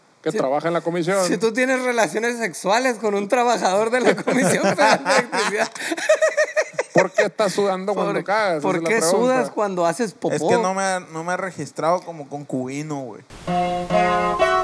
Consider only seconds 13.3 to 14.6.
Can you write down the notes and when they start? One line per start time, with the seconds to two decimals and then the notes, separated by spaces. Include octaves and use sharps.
13.47 F3
13.90 F3 G#3
14.39 F#4 E5